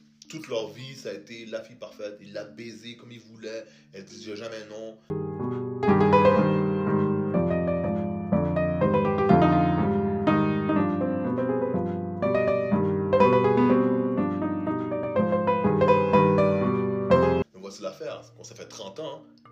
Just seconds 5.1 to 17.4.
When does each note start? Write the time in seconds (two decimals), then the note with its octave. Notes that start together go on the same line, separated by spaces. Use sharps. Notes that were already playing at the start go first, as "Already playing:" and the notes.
Already playing: G2 D#3 G3 G#4
5.40 B2 G3
5.83 G#4
5.88 G2 D#3 G3 G4
6.00 G#4
6.13 B4
6.25 C5
6.36 G2 D#3 G3
6.86 G#2 D#3 G3
7.34 F2 C3 F3 D5
7.50 D#5
7.67 D5
7.84 G#2 F3 D5
8.32 F2 D3 F3 D5
8.56 D#5
8.81 G#2 D#3 G3 C5
8.94 B4
9.05 G4
9.18 G4
9.29 F2 D3 F3 F4
9.42 D#4
9.52 F4
9.78 G#2 G3
10.27 G#2 D#3 G3 D#4
10.69 D#4
10.76 G2 F3 D4
11.01 C4
11.24 B2 G3 B3
11.38 C4
11.49 G#4
11.62 B4
11.74 G2 F3
12.22 B2 G3 D5
12.35 D#5
12.48 D5
12.72 G2 D#3 G3
13.13 C5
13.20 G3 B4
13.24 B2
13.33 B4
13.44 G#4
13.57 B3
13.69 B2 G3 C4
14.17 G2 F3 D4
14.42 D#4
14.66 B2 G3 D#4
14.91 D5
15.03 D5
15.15 G#2 F3 C5
15.32 C5
15.47 B4
15.64 G2 D#3 G3 G#4
15.81 C5
15.88 B4
16.13 G2 D#3 G3 B4
16.38 D5
16.61 B2 G3
17.10 F2 C3 G3 C5
17.23 G#4